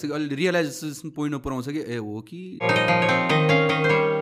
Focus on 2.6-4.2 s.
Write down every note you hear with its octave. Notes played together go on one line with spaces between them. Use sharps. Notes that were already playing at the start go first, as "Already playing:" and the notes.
Already playing: A#2 F3 G3 C#5
D#4
D#5
F3
C#5
C4
D#3 D#5
C#4 F5
D#3 D#5
C5
G3 C#5